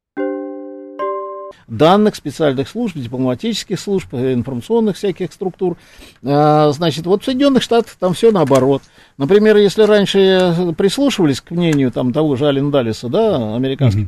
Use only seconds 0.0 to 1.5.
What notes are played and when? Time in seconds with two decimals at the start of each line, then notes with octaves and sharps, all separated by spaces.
0.17 D4 G4 C5
0.99 G4 D5 C6